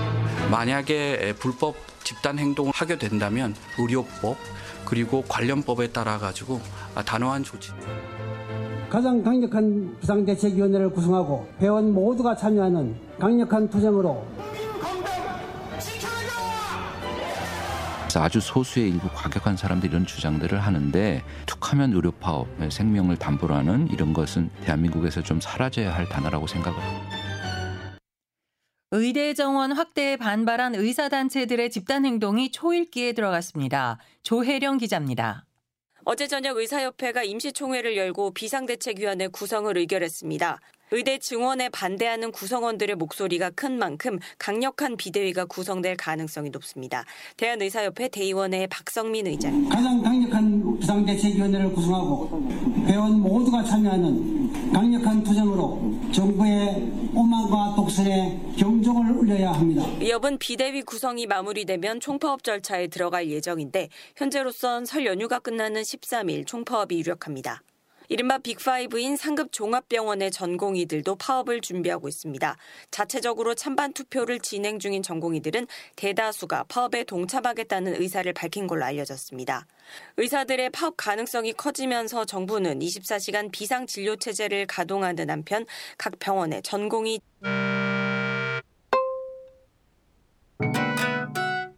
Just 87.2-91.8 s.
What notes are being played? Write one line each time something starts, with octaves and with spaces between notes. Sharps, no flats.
C3 G3 A#4
C5
B1 B2 D3 G#3 C#7
A#3 C4 D4 F#4 B4
B3 E5 D#6
F#4 E5 F#5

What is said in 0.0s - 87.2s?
만약에 불법 집단 행동을 하게 된다면 의료법 그리고 관련법에 따라 가지고 단호한 조치. 가장 강력한 비상대책위원회를 구성하고 회원 모두가 참여하는 강력한 투쟁으로 아주 소수의 일부 과격한 사람들이 이런 주장들을 하는데 툭하면 의료 파업, 생명을 담보로 하는 이런 것은 대한민국에서 좀 사라져야 할 단어라고 생각합니다. 의대 정원 확대에 반발한 의사단체들의 집단 행동이 초읽기에 들어갔습니다. 조혜령 기자입니다. 어제 저녁 의사협회가 임시총회를 열고 비상대책위원회 구성을 의결했습니다. 의대 증원에 반대하는 구성원들의 목소리가 큰 만큼 강력한 비대위가 구성될 가능성이 높습니다. 대한의사협회 대의원회 박성민 의장. 가장 강력한 비상대책위원회를 구성하고 회원 모두가 참여하는 강력한 투쟁으로 정부의 오만과 독선에 경종을 울려야 합니다. 이업은 비대위 구성이 마무리되면 총파업 절차에 들어갈 예정인데 현재로선 설 연휴가 끝나는 13일 총파업이 유력합니다. 이른바 빅5인 상급 종합병원의 전공의들도 파업을 준비하고 있습니다. 자체적으로 찬반 투표를 진행 중인 전공의들은 대다수가 파업에 동참하겠다는 의사를 밝힌 걸로 알려졌습니다. 의사들의 파업 가능성이 커지면서 정부는 24시간 비상진료체제를 가동하는 한편 각 병원에 전공의